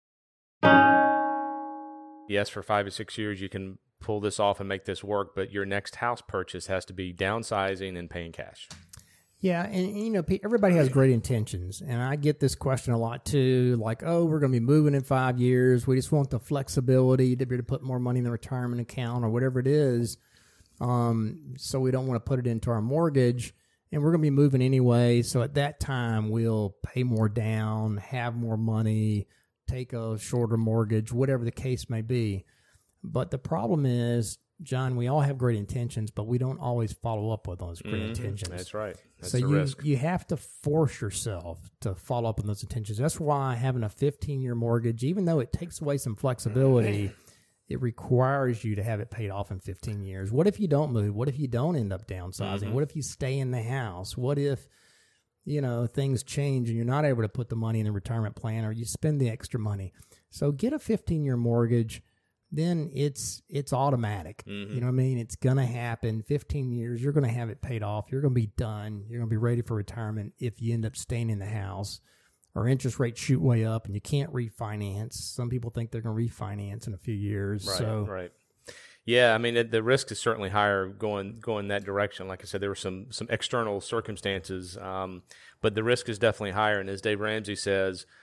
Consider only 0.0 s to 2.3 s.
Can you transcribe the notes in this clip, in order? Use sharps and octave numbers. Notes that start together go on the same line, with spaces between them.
C#4 D#4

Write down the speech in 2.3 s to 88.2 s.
Yes, for five or six years you can pull this off and make this work, but your next house purchase has to be downsizing and paying cash. Yeah, and, you know, everybody has great intentions, and I get this question a lot too. Like, oh, we're going to be moving in five years. We just want the flexibility to be able to put more money in the retirement account or whatever it is. Um, so we don't want to put it into our mortgage, and we're going to be moving anyway. So at that time, we'll pay more down, have more money, take a shorter mortgage, whatever the case may be. But the problem is, John, we all have great intentions, but we don't always follow up with those great intentions. That's right. That's so you risk. you have to force yourself to follow up on those intentions. That's why having a 15 year mortgage, even though it takes away some flexibility, it requires you to have it paid off in 15 years. What if you don't move? What if you don't end up downsizing? Mm-hmm. What if you stay in the house? What if you know things change and you're not able to put the money in the retirement plan or you spend the extra money? So get a 15 year mortgage then it's it's automatic. Mm-hmm. You know what I mean? It's gonna happen. Fifteen years, you're gonna have it paid off. You're gonna be done. You're gonna be ready for retirement if you end up staying in the house. Or interest rates shoot way up and you can't refinance. Some people think they're gonna refinance in a few years. Right, so right. Yeah, I mean it, the risk is certainly higher going going that direction. Like I said, there were some some external circumstances, um, but the risk is definitely higher. And as Dave Ramsey says,